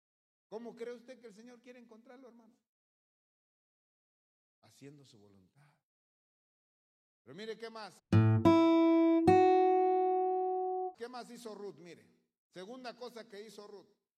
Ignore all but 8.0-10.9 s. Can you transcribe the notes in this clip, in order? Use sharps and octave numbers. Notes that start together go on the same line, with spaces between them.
A2
E4
F#4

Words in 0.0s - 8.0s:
¿Cómo cree usted que el Señor quiere encontrarlo, hermano? Haciendo su voluntad. Pero mire, ¿qué más?